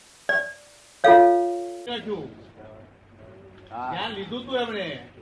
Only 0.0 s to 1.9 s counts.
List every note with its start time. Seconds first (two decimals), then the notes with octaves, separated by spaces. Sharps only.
0.29 D5
1.04 F4 A4 C#5 F5